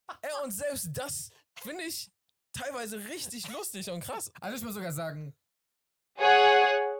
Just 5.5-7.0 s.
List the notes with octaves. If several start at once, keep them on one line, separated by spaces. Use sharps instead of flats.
G#4 C#5 F#5